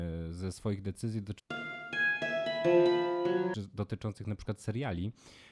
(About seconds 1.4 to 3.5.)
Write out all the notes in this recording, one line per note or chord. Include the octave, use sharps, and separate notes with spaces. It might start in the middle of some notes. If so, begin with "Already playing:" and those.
F5
G#5
E5
B5
F3
B5
F#3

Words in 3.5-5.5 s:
dotyczących na przykład seriali.